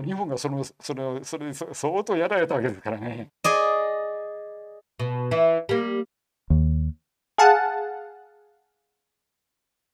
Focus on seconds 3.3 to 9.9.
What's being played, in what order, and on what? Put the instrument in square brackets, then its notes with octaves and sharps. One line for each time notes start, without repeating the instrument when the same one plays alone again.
[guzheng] G#4 D5 D#5
[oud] B2
E3 E4
G3 A#3
[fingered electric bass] D#2
[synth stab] G#4 F5 F#5 A5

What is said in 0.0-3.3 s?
日本がそのそれをそれ相当やられたわけですからね。